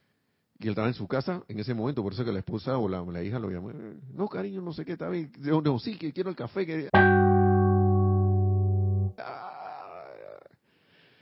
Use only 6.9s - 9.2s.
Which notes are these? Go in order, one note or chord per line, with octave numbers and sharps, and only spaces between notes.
G2 F#4 G5